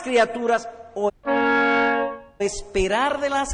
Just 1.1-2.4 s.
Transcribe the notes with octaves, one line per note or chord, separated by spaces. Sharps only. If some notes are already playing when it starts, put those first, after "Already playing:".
A#3 C#4 C#5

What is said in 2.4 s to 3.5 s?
esperar de las